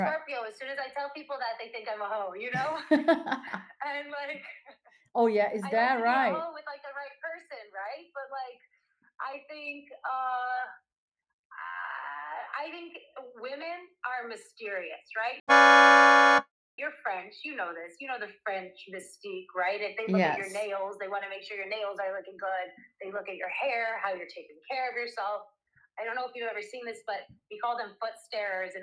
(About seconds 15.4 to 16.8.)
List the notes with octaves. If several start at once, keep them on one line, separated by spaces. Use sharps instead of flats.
C#4 B4 D5 F5 G#5 C#6